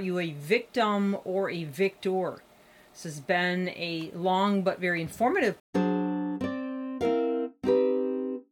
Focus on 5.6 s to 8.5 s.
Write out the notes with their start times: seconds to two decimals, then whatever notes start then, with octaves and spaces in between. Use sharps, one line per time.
5.74 F#3 D4 G#4 C5
6.41 C4 D5
7.01 C4 E4 A#4 F5
7.63 C4 D#4 G4 B4